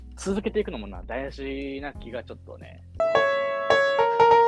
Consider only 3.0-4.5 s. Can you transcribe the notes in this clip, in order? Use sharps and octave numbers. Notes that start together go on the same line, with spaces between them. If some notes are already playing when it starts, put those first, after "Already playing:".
Already playing: E5
C#5
C#5
A#4
A#4
A#4